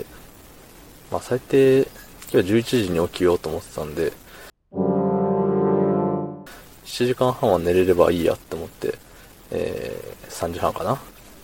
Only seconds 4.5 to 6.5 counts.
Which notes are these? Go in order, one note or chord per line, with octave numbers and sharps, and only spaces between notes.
F#2 D3 F3 G3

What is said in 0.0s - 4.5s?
で、まあ最低、今日11時に起きようと思ってたんで、